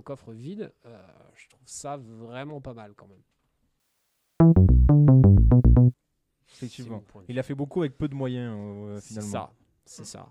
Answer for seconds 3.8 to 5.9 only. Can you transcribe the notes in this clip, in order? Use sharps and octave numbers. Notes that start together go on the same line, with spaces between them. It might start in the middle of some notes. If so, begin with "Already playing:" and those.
E3
F#2
B1
D3
C3
G2
A1
B2
A#1
B2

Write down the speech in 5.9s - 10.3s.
Effectivement. Il a fait beaucoup avec peu de moyens euh, C'est finalement. ça, c'est ça.